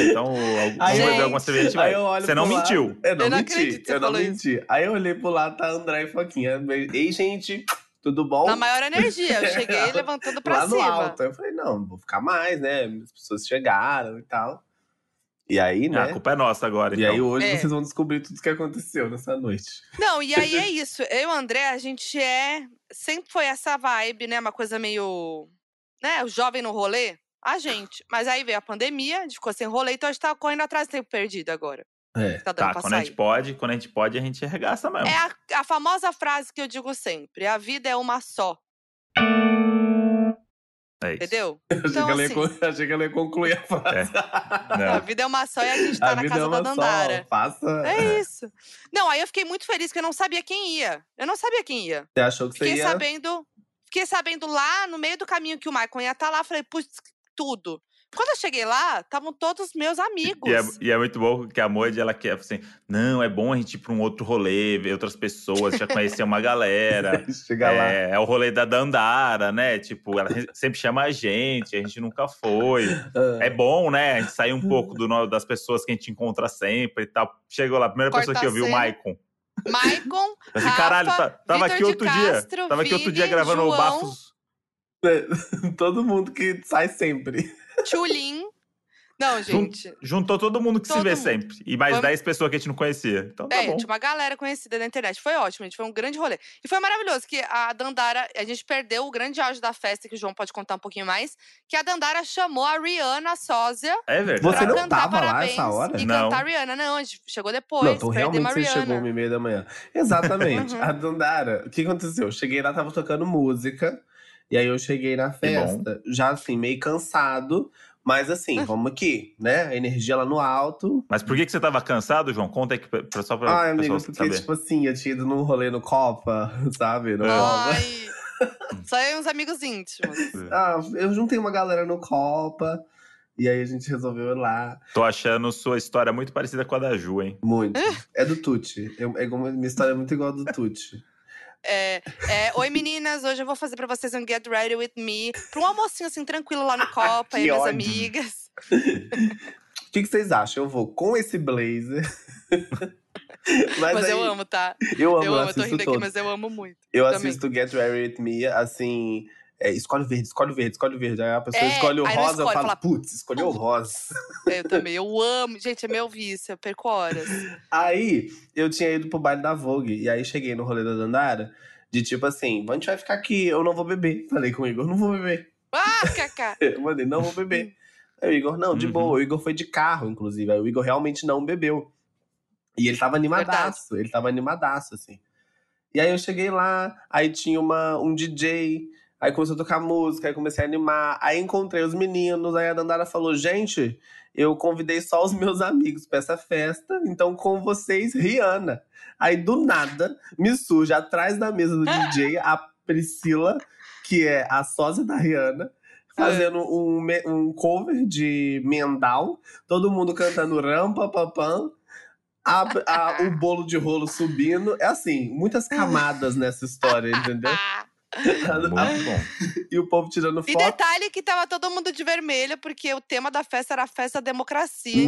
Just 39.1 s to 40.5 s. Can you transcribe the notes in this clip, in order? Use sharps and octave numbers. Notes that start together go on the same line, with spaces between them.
A3 A#3 D5 F#5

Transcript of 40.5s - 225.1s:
É isso. entendeu? Achei, Então, que ia, assim- con- achei que ela ia concluir a frase. Não. A vida é uma só e a gente tá a na vida casa é uma da Dandara. só. Faça. É isso. Não, aí eu fiquei muito feliz que eu não sabia quem ia. Eu não sabia quem ia. Você achou que você Fiquei ia. sabendo. Fiquei sabendo lá no meio do caminho que o Michael ia estar lá. Falei, putz, tudo. Quando eu cheguei lá, estavam todos meus amigos. E é, e é muito bom que a Moide, ela quer assim, não, é bom a gente ir pra um outro rolê, ver outras pessoas, já conhecer uma galera. Chegar lá. É, é o rolê da Dandara, né? Tipo, ela sempre chama a gente, a gente nunca foi. Ah, É bom, né? A gente sair um pouco do, das pessoas que a gente encontra sempre e tal. Chegou lá, a primeira Corta pessoa que eu vi, o. Maicon. Maicon, Assim, Rafa, caralho, tá- tava Vitor aqui outro Castro, dia. Tava aqui outro dia Vini, gravando o João. Bafos. Todo mundo que sai sempre. Tchulin. Não, gente. Juntou todo mundo que se Todo vê mundo. sempre. E mais Foi- 10 pessoas que a gente não conhecia. Então tá é, bom. tinha uma galera conhecida na internet. Foi ótimo, gente. Foi um grande rolê. E foi maravilhoso que a Dandara, a gente perdeu o grande auge da festa, que o João pode contar um pouquinho mais, que a Dandara chamou a Rihanna, a sósia, É verdade. Você não cantar tava lá essa hora? e Não. cantar a Rihanna. Não, a gente chegou depois, não, então realmente você Rihanna. chegou uma e meia da manhã. Exatamente. Uhum. A Dandara, o que aconteceu? Eu cheguei lá, tava tocando música. E aí eu cheguei na festa, já assim, meio cansado. Mas assim, vamos aqui, né? A energia lá no alto. Mas por que, que você tava cansado, João? Conta aí que, pra, só pra Ai, amigo, porque, saber. tipo assim, eu tinha ido num rolê no Copa, sabe? No Copa. Ai, só eu e uns amigos íntimos. Ah, eu juntei uma galera no Copa. E aí a gente resolveu ir lá. Tô achando sua história muito parecida com a da Ju, hein? Muito. É do Tuti. Eu- É, igual- minha história é muito igual a do Tuti. É, é, Oi meninas, hoje eu vou fazer pra vocês um Get Ready With Me. Pra um almocinho assim, tranquilo lá no Copa, Que e minhas ódio. amigas. O que, que vocês acham? Eu vou com esse blazer. mas Mas, aí, eu amo, tá? Eu amo, eu amo, eu tô rindo aqui, todos. mas eu amo muito. Eu também. assisto Get Ready With Me, assim. É, escolhe verde, escolhe verde, escolhe verde. Aí a pessoa É, escolhe o rosa, eu escolhe, falo, fala, putz, escolheu o rosa. Eu também, eu amo. Gente, é meu vício, eu perco horas. Aí eu tinha ido pro baile da Vogue, e aí cheguei no rolê da Dandara, de tipo assim, a gente vai ficar aqui, eu não vou beber. Falei com o Igor, não vou beber. Ah, Cacá! Eu mandei, não vou beber. Aí o Igor, não, de Uhum. boa. O Igor foi de carro, inclusive. Aí o Igor realmente não bebeu. E ele tava animadaço, ele tava animadaço, assim. E aí eu cheguei lá, aí tinha uma, um DJ, aí começou a tocar música, aí comecei a animar. Aí encontrei os meninos, aí a Dandara falou: gente, eu convidei só os meus amigos pra essa festa, então com vocês, Rihanna. Aí do nada, me surge atrás da mesa do DJ a Priscila, que é a sósia da Rihanna, fazendo um, me- um cover de Mendal, todo mundo cantando rampa, papam. A, a- o bolo de rolo subindo. É assim, muitas camadas nessa história, entendeu? Ah. Muito bom. E o povo tirando E foto. detalhe que tava todo mundo de vermelho, porque o tema da festa era a festa da democracia.